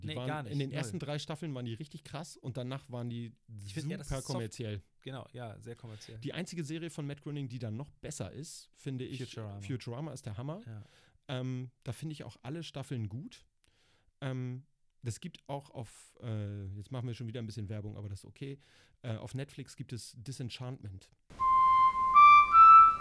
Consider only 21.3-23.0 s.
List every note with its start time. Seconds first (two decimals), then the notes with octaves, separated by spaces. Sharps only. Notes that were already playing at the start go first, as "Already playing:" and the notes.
21.42 C6
22.15 D6
22.53 E6